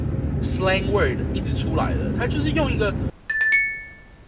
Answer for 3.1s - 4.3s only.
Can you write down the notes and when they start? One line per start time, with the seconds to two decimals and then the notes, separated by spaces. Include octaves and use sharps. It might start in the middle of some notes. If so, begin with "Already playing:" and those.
3.30 A6
3.41 A6
3.52 C#7